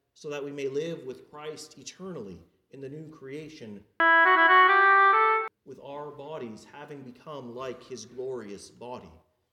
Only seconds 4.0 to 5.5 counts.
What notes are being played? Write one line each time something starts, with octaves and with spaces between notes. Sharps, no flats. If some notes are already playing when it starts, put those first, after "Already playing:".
Already playing: E4
F#4
E4
F#4
G4
A4